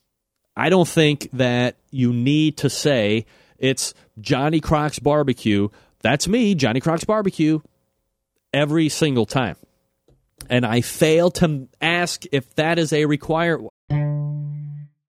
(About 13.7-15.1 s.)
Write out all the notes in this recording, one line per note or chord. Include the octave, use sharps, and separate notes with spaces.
D3